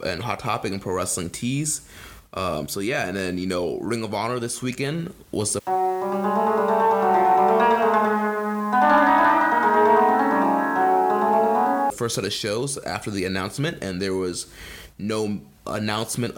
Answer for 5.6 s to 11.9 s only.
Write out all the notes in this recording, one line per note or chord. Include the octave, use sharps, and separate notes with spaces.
F#3
G3
G3
G#3
A3
G#3
G3
A3
A3
G3
F#3
F3
F#3
G3
A3
A#3
A3
G#3
G#3
G#3
B3
D4
C#4
D4
D#4
E4
D4 D#4
D#4
A#3
G#3
G#3
A3
B3
C4
C#4
G3
F3
F#3
G#3
A3
A3
A#3
B3
C#4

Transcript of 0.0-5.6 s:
and Hot Topic and Pro Wrestling Tees. Um, so yeah, and then you know, Ring of Honor this weekend was the